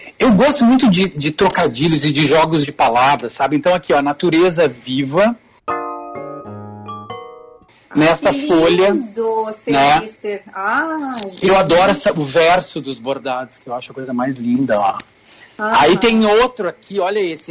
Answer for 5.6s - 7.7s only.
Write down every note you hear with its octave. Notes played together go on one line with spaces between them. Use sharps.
D4 F4 A#4 D#5 F#5 D#6
D3 C#4 G4
G#2 G#3
A4 D6
A#4 B4 D#5 F#5 C#6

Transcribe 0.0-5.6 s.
eu gosto muito de, de trocadilhos e de jogos de palavras, sabe? Então aqui, ó, natureza viva